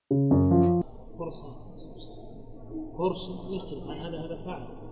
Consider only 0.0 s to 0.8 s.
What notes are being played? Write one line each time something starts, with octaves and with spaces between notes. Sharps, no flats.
C#3
F#2
F3